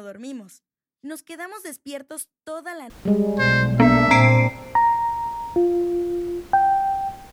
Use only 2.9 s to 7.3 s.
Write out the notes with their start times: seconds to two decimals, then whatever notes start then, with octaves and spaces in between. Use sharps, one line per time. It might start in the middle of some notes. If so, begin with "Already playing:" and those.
3.05 G3 G#3
3.39 B1 C5
3.80 A#3 B3 D4 E5
4.11 A#2 C4 A#5 C7 D7
4.75 A#5
5.56 F4
6.53 G5